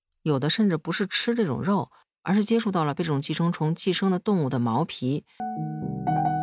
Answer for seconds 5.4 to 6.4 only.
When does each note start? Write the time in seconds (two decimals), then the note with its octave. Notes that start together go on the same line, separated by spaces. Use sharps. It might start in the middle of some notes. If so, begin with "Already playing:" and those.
Already playing: A3 F#5
5.56 D#3
5.82 C2
6.07 D#3 F#5
6.16 G5
6.25 F#5